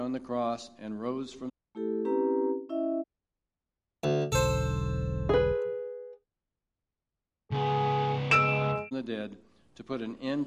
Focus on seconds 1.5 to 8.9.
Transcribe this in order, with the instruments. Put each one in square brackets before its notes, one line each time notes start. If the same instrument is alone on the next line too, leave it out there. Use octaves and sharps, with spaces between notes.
[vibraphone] A3 E4 G4 A4
C4 C#4 E4 G4 B4 A#5
C#4 E4 D#5 E5
[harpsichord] D2
[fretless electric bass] E1 B1 D3 [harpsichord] A4 C5
[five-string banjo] G#4 B4
[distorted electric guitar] C#2 B3 [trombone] G#4
[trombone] G#3 [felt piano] E6 D7 E7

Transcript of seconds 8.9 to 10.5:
the dead to put an end